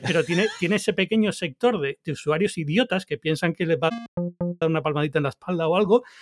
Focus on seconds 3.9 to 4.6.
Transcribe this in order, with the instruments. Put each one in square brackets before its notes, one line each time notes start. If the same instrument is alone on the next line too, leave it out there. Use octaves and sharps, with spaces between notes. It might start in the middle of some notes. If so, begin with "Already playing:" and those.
Already playing: [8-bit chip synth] A#3
[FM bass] F3
F3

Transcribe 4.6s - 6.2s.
dar una palmadita en la espalda o algo,